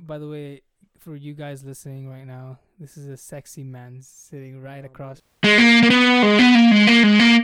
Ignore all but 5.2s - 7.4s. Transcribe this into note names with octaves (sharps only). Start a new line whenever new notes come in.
G#3
A#3
A#3
B3
G#3
B3
A#3
G#3
A#3
G#3
A#3